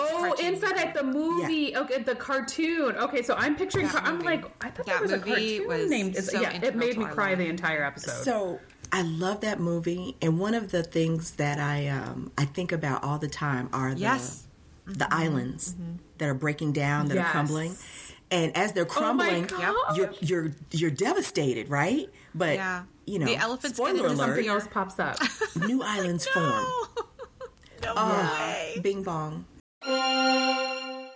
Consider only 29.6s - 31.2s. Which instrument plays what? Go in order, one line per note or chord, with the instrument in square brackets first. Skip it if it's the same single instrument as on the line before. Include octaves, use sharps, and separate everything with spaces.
[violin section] C4 F6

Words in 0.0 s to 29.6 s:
Oh, cartoon. Inside Out the movie. Okay, the cartoon. Okay, so I'm picturing. That I'm like, I thought That there was a movie cartoon was named. So yeah, it made me cry the entire episode. So I love that movie, and one of the things that I um, I think about all the time are the Yes. The mm-hmm. islands mm-hmm. that are breaking down, that Yes. are crumbling, and as they're oh crumbling, gosh. you're you're you're devastated, right? But Yeah. you know, The elephant's spoiler alert: something else pops up. new islands form. No Oh, way. Bing bong.